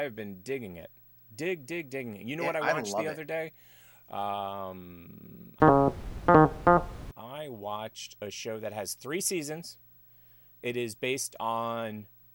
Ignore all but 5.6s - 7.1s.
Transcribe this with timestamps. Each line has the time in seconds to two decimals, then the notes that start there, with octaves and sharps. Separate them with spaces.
5.62 D#3
5.68 C#3
6.28 F3
6.34 D#3
6.67 F3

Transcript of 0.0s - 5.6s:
have been digging it, dig, dig, digging it. You know Yeah, what I I watched love the it. other day? Um,